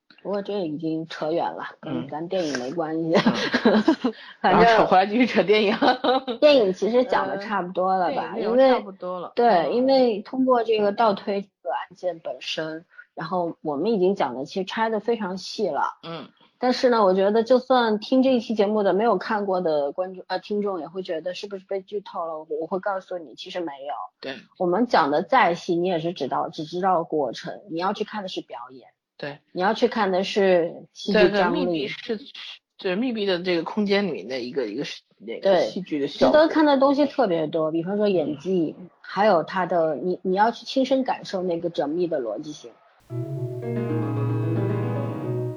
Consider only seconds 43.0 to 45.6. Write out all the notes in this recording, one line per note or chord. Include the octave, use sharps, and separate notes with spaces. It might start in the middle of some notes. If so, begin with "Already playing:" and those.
B2 E4
C#3
B2
B2
B2 A#3
G#3
A#2 D#3
C#3
C#3
D#3
E3
G3
G#3
B3
C#4
D#4
C#3
B2